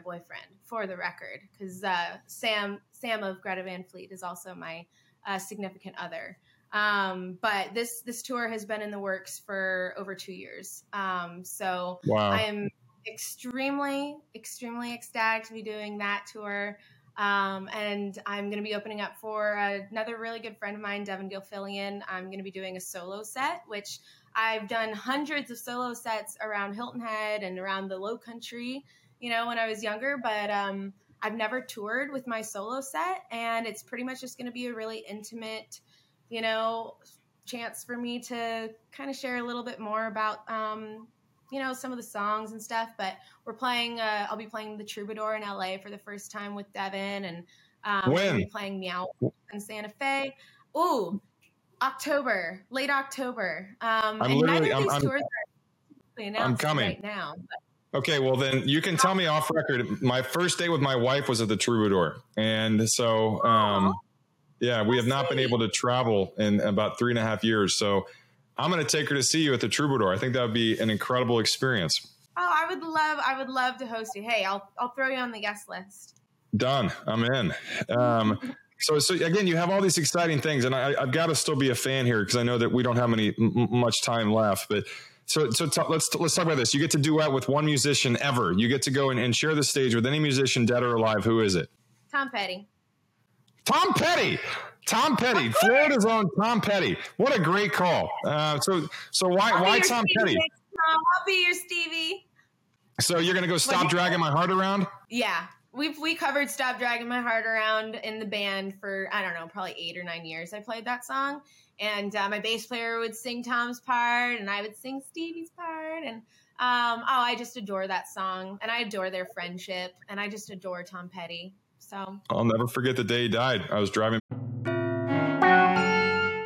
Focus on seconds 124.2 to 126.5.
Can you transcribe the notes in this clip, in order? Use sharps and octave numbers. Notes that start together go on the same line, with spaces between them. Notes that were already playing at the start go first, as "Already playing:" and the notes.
A2 C3 B3
C4 F4 E5
D#3 C#4
A#1 F#3 F#4 F#5 G5 A5
F#1 G3 A4 A5 F6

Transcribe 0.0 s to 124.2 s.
boyfriend, for the record, because uh, Sam Sam of Greta Van Fleet is also my uh, significant other. Um, but this this tour has been in the works for over two years. Um, so wow. I am extremely extremely ecstatic to be doing that tour. Um, and I'm going to be opening up for another really good friend of mine, Devon Gilfillian. I'm going to be doing a solo set, which I've done hundreds of solo sets around Hilton Head and around the Low Country, you know, when I was younger. But um, I've never toured with my solo set, and it's pretty much just going to be a really intimate you know, chance for me to kind of share a little bit more about, um, you know, some of the songs and stuff. But we're playing, uh, I'll be playing the Troubadour in LA for the first time with Devon, and um, when? I'll be playing Meow in Santa Fe. Ooh, October, late October. Um, I'm literally, I'm, I'm, I'm, coming right now. But. Okay, well then you can tell me off record. My first day with my wife was at the Troubadour, and so um, yeah, we have not been able to travel in about three and a half years. So I'm going to take her to see you at the Troubadour. I think that would be an incredible experience. Oh, I would love, I would love to host you. Hey, I'll, I'll throw you on the guest list. Done. I'm in. Um, so, so again, you have all these exciting things, and I, have got to still be a fan here because I know that we don't have any m- much time left. But so, so t- let's let's talk about this. You get to duet with one musician ever. You get to go and, and share the stage with any musician, dead or alive. Who is it? Tom Petty. Tom Petty. Tom Petty, Florida's own Tom Petty. What a great call. Uh, so, so why I'll why Tom Stevie Petty? I'll be your Stevie. So you're gonna go stop dragging my heart around? Yeah, we've we covered "Stop Dragging My Heart Around" in the band for I don't know, probably eight or nine years. I played that song, and uh, my bass player would sing Tom's part, and I would sing Stevie's part, and um, oh, I just adore that song, and I adore their friendship, and I just adore Tom Petty. So I'll never forget the day he died. I was driving